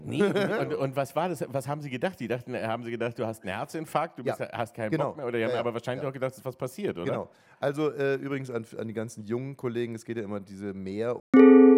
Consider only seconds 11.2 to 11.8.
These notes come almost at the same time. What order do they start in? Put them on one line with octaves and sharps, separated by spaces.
C4 G#4 A4